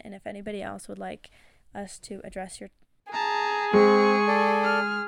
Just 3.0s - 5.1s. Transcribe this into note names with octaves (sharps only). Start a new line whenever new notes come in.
G#4 A5 A#5
G#3 C4 C#6
A4 D5
F6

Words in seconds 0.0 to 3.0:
And if anybody else would like us to address your